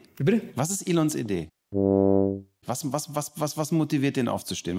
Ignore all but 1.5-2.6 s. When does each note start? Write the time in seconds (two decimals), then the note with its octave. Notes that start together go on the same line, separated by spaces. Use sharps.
1.74 G2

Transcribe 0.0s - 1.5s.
Bitte? Was ist Elons Idee?